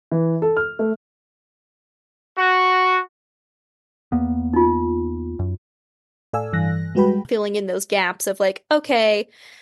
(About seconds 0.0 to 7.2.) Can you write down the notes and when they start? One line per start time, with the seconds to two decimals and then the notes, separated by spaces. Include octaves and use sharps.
0.12 E3
0.42 A4
0.57 F6
0.79 A3
2.36 F#4
4.12 E2 A#3 B3
4.54 D#4 F4
5.39 F#2
6.33 A2 A4 D5 F5 G#5 E6
6.53 G2 E3 F#6 A#6
6.95 G3 G#3 F#4 B4 G5 B5